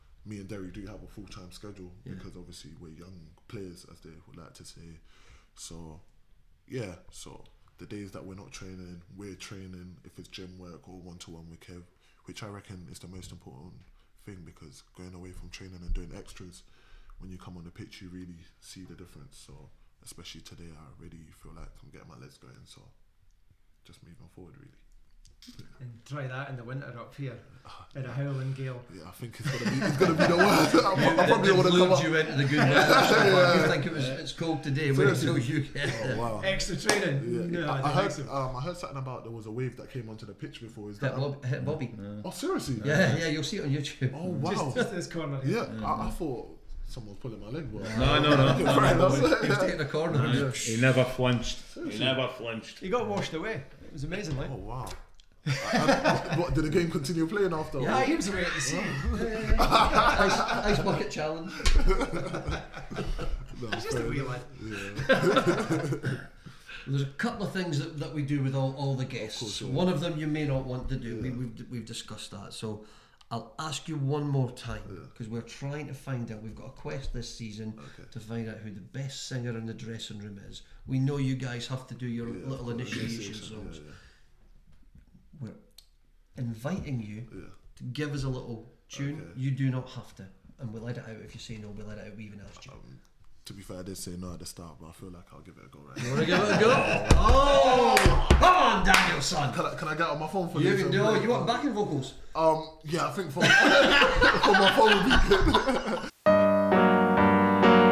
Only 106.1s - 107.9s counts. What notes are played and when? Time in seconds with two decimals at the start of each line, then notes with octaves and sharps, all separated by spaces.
106.26 G2 D#5
106.72 F#3 A#3
107.17 G2
107.63 F#3 A#3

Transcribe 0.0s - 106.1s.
me and Derry do have a full time schedule because obviously we're young players, as they would like to say. So, yeah. So the days that we're not training, we're training. If it's gym work or one to one with Kev, which I reckon is the most important thing because going away from training and doing extras, when you come on the pitch, you really see the difference. So, especially today, I really feel like I'm getting my legs going. So, just moving forward, really. And try that in the winter up here in a howling gale. Yeah, I think it's gonna be it's gonna be the worst. I, I probably It want to come lured up. you into the good weather. so far. You think it was it's cold today? Wait Seriously. until you get Oh, wow. Extra training. Yeah, No, I, I, I heard um, I heard something about there was a wave that came onto the pitch before. Is Hit, that? Bob, hit Bobby. Oh, seriously? Yeah, yeah, you'll see it on YouTube. Oh wow. Just, just this corner. here. yeah, I, I thought someone was pulling my leg. But No, no, no. Fair enough. He was taking a corner. and just- He never flinched. He never flinched. He got washed away. It was amazing, like. Oh wow. I- I- what, did the game continue playing after? Yeah, he was away at the sea. ice, ice bucket challenge. No, He's just a fair wee enough. There's a couple of things that, that we do with all, all the guests. course, yeah. One of them you may not want to do. We, we've, we've discussed that. So I'll ask you one more time because we're trying to find out. We've got a quest this season Okay. to find out who the best singer in the dressing room is. We know you guys have to do your Yeah, little initiation initiation, songs. Yeah, We're inviting you yeah, yeah. to give us a little tune, Okay. you do not have to. And we'll let it out if you say no, we'll let it out. We even asked you. To be fair, I did say no at the start, but I feel like I'll give it a go right. You want to give it a go? Oh! Come on, Daniel, son! Can I, can I get on my phone for You this? can do it. You want backing vocals? Um, yeah, I think for, for my phone would be good.